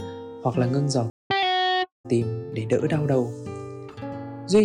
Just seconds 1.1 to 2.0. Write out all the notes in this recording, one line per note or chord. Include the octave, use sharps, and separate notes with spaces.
G4
F#4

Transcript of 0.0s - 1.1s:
hoặc là ngưng dò